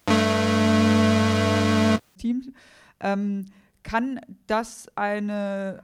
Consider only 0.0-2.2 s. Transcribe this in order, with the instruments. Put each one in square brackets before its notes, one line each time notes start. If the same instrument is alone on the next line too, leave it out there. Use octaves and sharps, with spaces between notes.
[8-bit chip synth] G2 A3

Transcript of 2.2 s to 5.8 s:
Team. Ähm, kann das eine